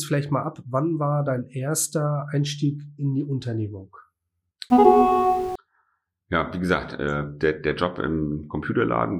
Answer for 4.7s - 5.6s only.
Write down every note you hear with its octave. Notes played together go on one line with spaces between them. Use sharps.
B3
G#4
F#4